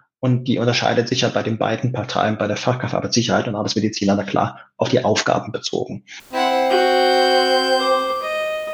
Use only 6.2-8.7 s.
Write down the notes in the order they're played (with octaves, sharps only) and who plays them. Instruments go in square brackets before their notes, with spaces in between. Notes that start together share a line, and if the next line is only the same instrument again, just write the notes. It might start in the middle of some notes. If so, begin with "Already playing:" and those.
[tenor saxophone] C4 [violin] E4 F#5
[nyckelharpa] F#4 [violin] G6
[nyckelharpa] C5 D6
D#5